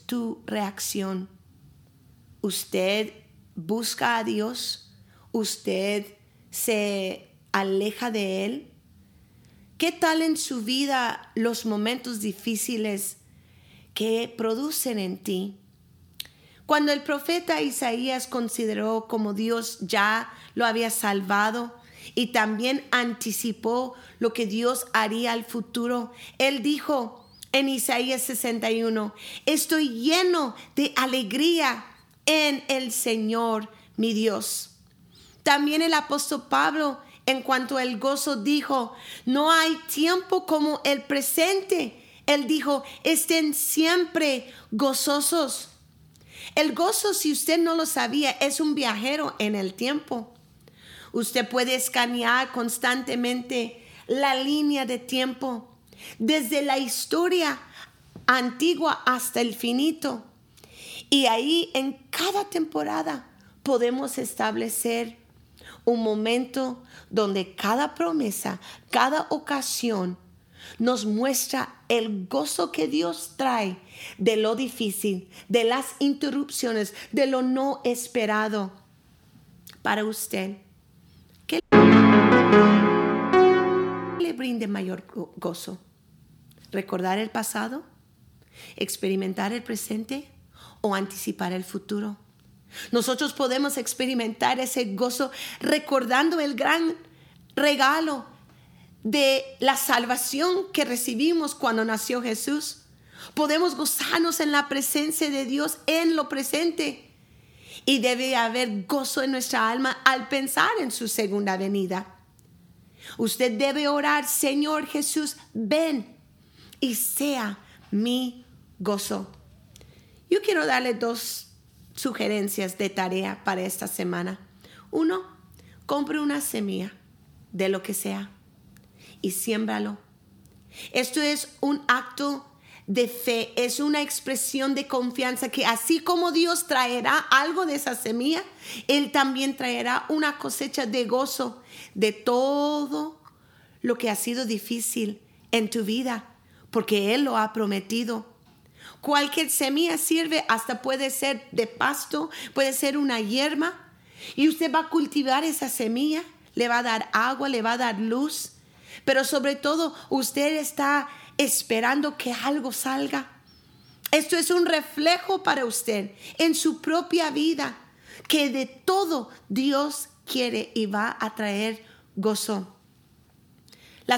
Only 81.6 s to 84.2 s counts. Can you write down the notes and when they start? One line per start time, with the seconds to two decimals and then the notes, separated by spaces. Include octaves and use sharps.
81.72 A2 F3 G#3 A3 C#4 G#4
81.92 A3 A4
82.12 G#3 G#4
82.32 B3 B4
82.52 G#3 G#4
83.33 F#4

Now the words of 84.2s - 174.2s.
le brinde mayor gozo? ¿Recordar el pasado? ¿Experimentar el presente? ¿O anticipar el futuro? Nosotros podemos experimentar ese gozo recordando el gran regalo de la salvación que recibimos cuando nació Jesús. Podemos gozarnos en la presencia de Dios en lo presente. Y debe haber gozo en nuestra alma al pensar en su segunda venida. Usted debe orar, Señor Jesús, ven y sea mi gozo. Yo quiero darle dos sugerencias de tarea para esta semana. Uno, compre una semilla de lo que sea y siémbralo. Esto es un acto de fe, es una expresión de confianza que así como Dios traerá algo de esa semilla, Él también traerá una cosecha de gozo de todo lo que ha sido difícil en tu vida, porque Él lo ha prometido. Cualquier semilla sirve, hasta puede ser de pasto, puede ser una hierba, y usted va a cultivar esa semilla, le va a dar agua, le va a dar luz, pero sobre todo usted está esperando que algo salga. Esto es un reflejo para usted en su propia vida, que de todo Dios quiere y va a traer gozo. La